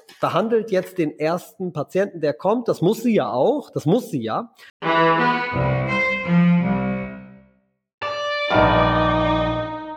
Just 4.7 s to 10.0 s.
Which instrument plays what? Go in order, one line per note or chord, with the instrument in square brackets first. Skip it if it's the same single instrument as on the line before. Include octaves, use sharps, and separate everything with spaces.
[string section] E3
B3
C2
C5
F3
C2
[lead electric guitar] D5
[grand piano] A#1 D#5 F6 [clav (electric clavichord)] E2 G2 [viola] D#4